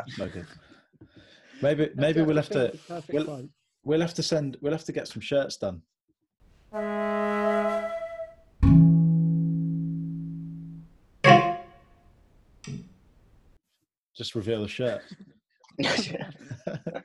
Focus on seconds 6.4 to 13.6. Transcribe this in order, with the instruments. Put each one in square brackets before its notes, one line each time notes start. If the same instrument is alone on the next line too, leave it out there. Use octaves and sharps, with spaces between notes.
[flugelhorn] G#3 [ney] E5
[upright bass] E3 C#4
[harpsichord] F4 F#4 C5 C#5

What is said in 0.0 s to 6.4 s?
So good. Maybe maybe we'll have to Perfect- perfect we'll- quote. We'll have to send we'll have to get some shirts done.